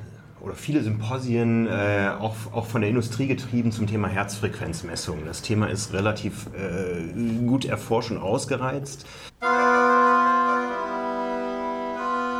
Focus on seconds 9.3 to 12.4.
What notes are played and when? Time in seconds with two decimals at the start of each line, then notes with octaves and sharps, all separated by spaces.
9.42 B3 F4 F5
9.53 C5
9.58 D5
9.73 D5
9.89 C5
10.05 B4
10.25 C5
10.47 D5
10.68 G3 B3 E4
11.95 B3 F4 B4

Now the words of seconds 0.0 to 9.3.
oder viele Symposien, äh, auch, auch von der Industrie getrieben zum Thema Herzfrequenzmessung. Das Thema ist relativ äh, gut erforscht und ausgereizt.